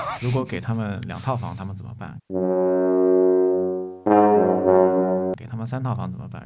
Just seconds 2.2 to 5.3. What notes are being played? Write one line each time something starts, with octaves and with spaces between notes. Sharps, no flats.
F#2
G#2
F#2
F#2
F#2